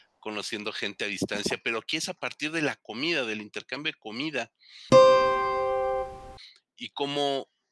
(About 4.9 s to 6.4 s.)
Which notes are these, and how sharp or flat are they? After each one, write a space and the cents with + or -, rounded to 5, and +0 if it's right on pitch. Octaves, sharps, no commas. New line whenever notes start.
G4 +0 C5 +0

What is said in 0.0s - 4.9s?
conociendo gente a distancia, pero aquí es a partir de la comida, del intercambio de comida